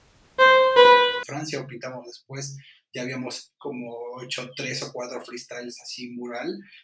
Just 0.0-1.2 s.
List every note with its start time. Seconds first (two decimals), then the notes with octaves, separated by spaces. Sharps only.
0.39 C5
0.77 B4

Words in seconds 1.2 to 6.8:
Francia o pintamos después, ya habíamos como hecho tres o cuatro freestyles así mural.